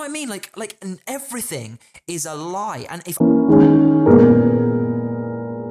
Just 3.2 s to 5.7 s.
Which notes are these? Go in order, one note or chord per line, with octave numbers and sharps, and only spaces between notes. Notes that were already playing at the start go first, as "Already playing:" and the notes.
Already playing: E3 A#3 C#4
D#3 G#3 C#4
A#2 G#3 B3 A#4